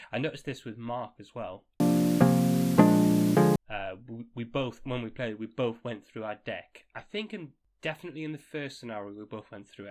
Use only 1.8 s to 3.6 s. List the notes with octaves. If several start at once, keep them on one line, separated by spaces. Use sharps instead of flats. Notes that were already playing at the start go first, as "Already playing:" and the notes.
Already playing: C3 F3 A#3 D4
C3 F3 A#3
A#2 F3 G#3 D4
D3 F3 G#3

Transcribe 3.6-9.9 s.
Uh, we, we both, when we played, we both went through our deck. I think, in, definitely in the first scenario, we both went through it.